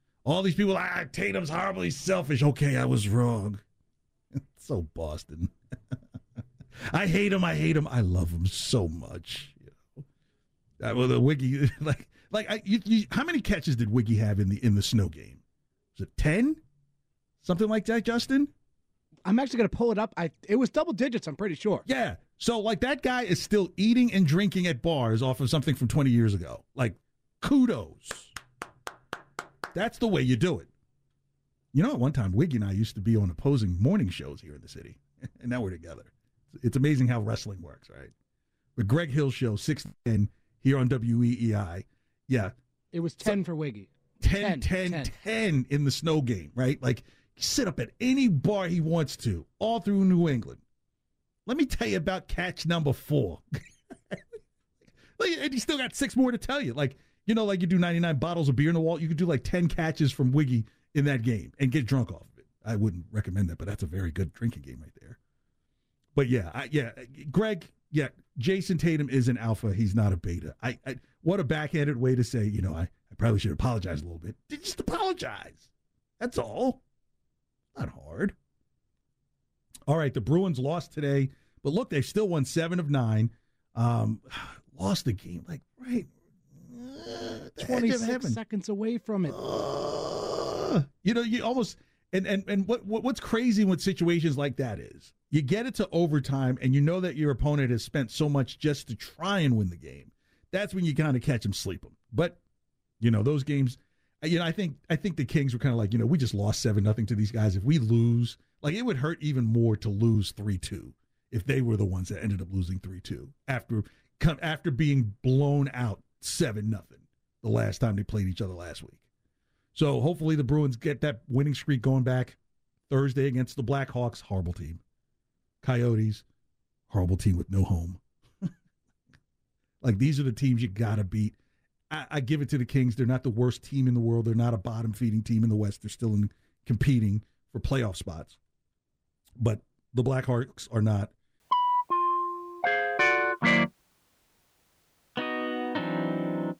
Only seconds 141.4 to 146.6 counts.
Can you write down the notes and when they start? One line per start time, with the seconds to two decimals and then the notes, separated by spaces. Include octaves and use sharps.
141.51 B5
141.90 F4
142.64 G#4 C5 F5
142.99 F4 F#4 A4 D5 F#5
143.42 D#2 F#3 A#3 E4 C5 D5
145.17 B3 D#4 F#4 D#5
145.75 E3 F#3 C4 D4 D#4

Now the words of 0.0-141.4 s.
All these people, ah, Tatum's horribly selfish. Okay, I was wrong. so Boston. I hate him. I hate him. I love him so much. You know? Uh, well, the Wiggy, like, like, I, you, you, how many catches did Wiggy have in the in the snow game? Was it ten? Something like that, Justin. I'm actually going to pull it up. I it was double digits. I'm pretty sure. Yeah. So like that guy is still eating and drinking at bars off of something from 20 years ago. Like kudos. That's the way you do it. You know, at one time Wiggy and I used to be on opposing morning shows here in the city, and now we're together. It's amazing how wrestling works, right? The Greg Hill Show, 610 here on WEEI. Yeah. It was 10 so, for Wiggy. 10, 10, 10, 10, 10 in the snow game, right? Like sit up at any bar he wants to, all through New England. Let me tell you about catch number four. and he still got six more to tell you. Like, you know, like you do 99 bottles of beer in the wall, you could do like 10 catches from Wiggy in that game and get drunk off of it. I wouldn't recommend that, but that's a very good drinking game right there. But yeah, I, yeah, Greg, yeah, Jayson Tatum is an alpha. He's not a beta. I, I what a backhanded way to say, you know, I, I probably should apologize a little bit. Just apologize. That's all. Not hard. All right, the Bruins lost today, but look, they still won seven of nine. Um, lost the game, like right, uh, 26 seconds away from it. Uh, you know, you almost and and and what, what what's crazy with situations like that is you get it to overtime, and you know that your opponent has spent so much just to try and win the game. That's when you kind of catch them sleeping. But you know those games. You know, I think I think the Kings were kind of like, you know, we just lost seven nothing to these guys. If we lose, like it would hurt even more to lose three two if they were the ones that ended up losing three two after after being blown out seven nothing the last time they played each other last week. So hopefully the Bruins get that winning streak going back Thursday against the Blackhawks. Horrible team. Coyotes, horrible team with no home. like these are the teams you got to beat. I, I, give it to the Kings. They're not the worst team in the world. They're not a bottom feeding team in the West. They're still in, competing for playoff spots. But the Blackhawks are not.